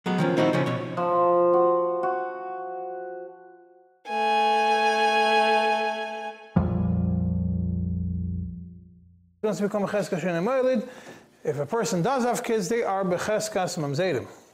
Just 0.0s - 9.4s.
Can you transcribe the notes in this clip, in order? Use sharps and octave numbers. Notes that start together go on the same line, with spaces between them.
F#3 G#3 B3
D#3 F3 C#4
C4 D#4 E4 F#4
C#3 F3 C#4
B2 C#5
F3
F#4
F#4
A3 G#5
A#1 F2 F3 G3